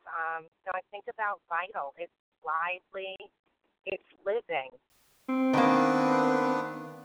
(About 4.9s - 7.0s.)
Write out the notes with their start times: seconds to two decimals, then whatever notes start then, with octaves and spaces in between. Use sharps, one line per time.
5.29 C4
5.53 D#3 A#3 B3 D4 B4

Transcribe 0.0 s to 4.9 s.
Um, you know, I think about vital. It's lively, it's living,